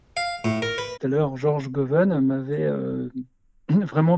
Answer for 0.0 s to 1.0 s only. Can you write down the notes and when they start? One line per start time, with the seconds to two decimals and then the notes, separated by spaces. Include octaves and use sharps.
0.17 F5
0.45 A2
0.62 A#4
0.78 B4